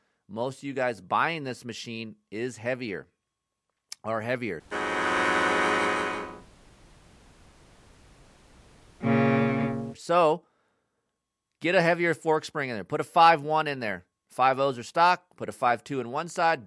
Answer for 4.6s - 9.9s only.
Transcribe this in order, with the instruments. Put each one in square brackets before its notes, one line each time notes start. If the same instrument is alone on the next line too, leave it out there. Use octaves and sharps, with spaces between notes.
[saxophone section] F2 G#2 F#3 G#3 B3
[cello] A#2 C#3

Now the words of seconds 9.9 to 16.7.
So get a heavier fork spring in there. Put a 5 1 in there. Five O's are stock. Put a five two in one side.